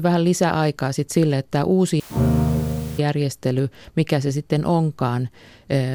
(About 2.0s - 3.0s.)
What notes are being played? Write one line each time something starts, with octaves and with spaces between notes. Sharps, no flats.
D#2 A2 C3 A#3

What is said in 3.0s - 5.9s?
järjestely, mikä se sitten onkaan,